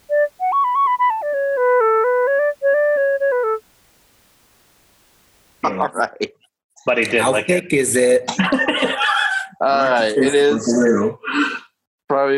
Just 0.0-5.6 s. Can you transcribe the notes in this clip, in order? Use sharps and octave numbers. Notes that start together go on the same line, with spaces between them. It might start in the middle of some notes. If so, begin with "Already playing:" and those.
D5
F#5
C#6
B5
C#6
B5
B5
A5
D5
C#5
B4
A4
B4
C#5
D5
C#5
D5
C#5
C#5
B4
A4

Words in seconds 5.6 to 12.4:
All right. But he did How like thick is it? All right. It is Blue. probably